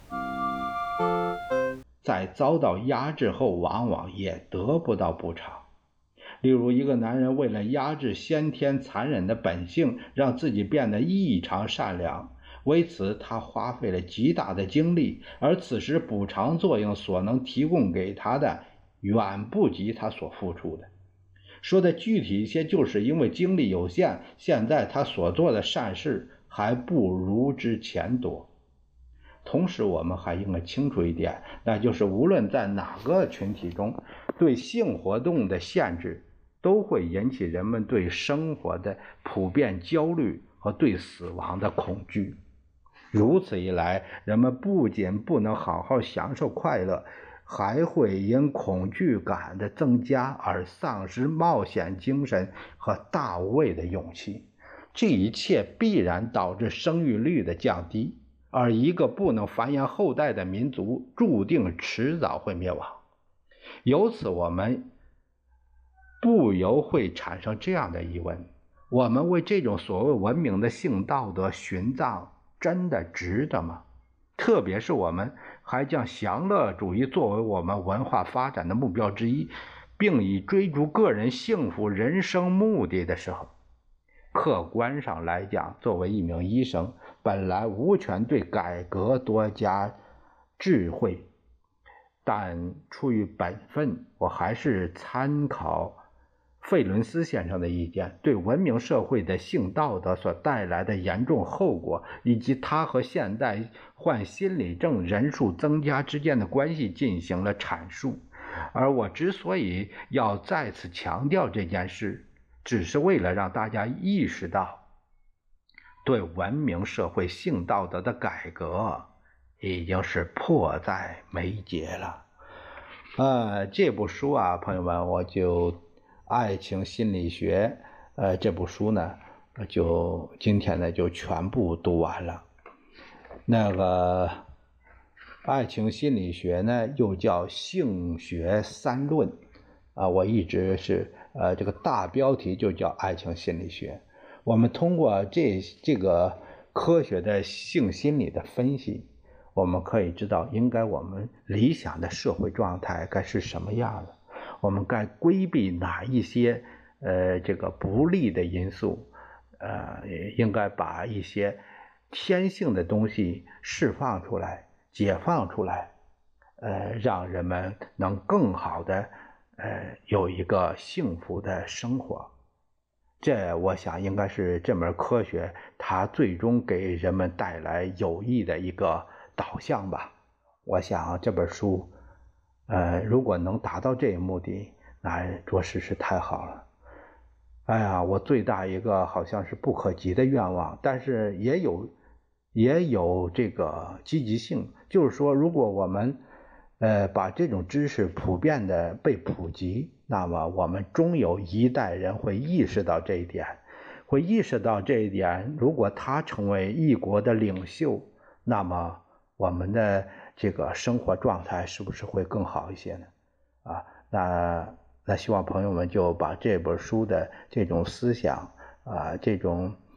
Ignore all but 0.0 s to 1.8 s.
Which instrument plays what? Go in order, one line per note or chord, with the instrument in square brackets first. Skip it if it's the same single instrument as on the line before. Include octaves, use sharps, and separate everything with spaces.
[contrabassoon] C2 [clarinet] F5 [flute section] D6
[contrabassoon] F3 [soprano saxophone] A4
[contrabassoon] C3 [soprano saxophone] C5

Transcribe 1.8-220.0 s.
在遭到压制后，往往也得不到补偿。例如，一个男人为了压制先天残忍的本性，让自己变得异常善良，为此他花费了极大的精力，而此时补偿作用所能提供给他的，远不及他所付出的。说的具体一些，就是因为精力有限，现在他所做的善事还不如之前多。同时，我们还应该清楚一点，那就是无论在哪个群体中，对性活动的限制都会引起人们对生活的普遍焦虑和对死亡的恐惧。如此一来，人们不仅不能好好享受快乐，还会因恐惧感的增加而丧失冒险精神和大无畏的勇气。这一切必然导致生育率的降低。而一个不能繁衍后代的民族，注定迟早会灭亡。由此，我们不由会产生这样的疑问：我们为这种所谓文明的性道德殉葬，真的值得吗？特别是我们还将享乐主义作为我们文化发展的目标之一，并以追逐个人幸福人生目的的时候，客观上来讲，作为一名医生，本来无权对改革多加智慧，但出于本分，我还是参考。费伦斯先生的意见，对文明社会的性道德所带来的严重后果，以及他和现代患心理症人数增加之间的关系进行了阐述。而我之所以要再次强调这件事，只是为了让大家意识到，对文明社会性道德的改革已经是迫在眉睫了。呃，这部书啊，朋友们，我就。爱情心理学，呃，这部书呢，就今天呢就全部读完了。那个爱情心理学呢，又叫性学三论，啊，我一直是呃这个大标题就叫爱情心理学。我们通过这这个科学的性心理的分析，我们可以知道应该我们理想的社会状态该是什么样的。我们该规避哪一些呃这个不利的因素？呃，应该把一些天性的东西释放出来、解放出来，呃，让人们能更好的呃有一个幸福的生活。这我想应该是这门科学它最终给人们带来有益的一个导向吧。我想这本书。呃，如果能达到这一目的，那着实是太好了。哎呀，我最大一个好像是不可及的愿望，但是也有也有这个积极性，就是说，如果我们呃把这种知识普遍的被普及，那么我们终有一代人会意识到这一点，会意识到这一点。如果他成为一国的领袖，那么我们的。这个生活状态是不是会更好一些呢？啊，那那希望朋友们就把这本书的这种思想啊，这种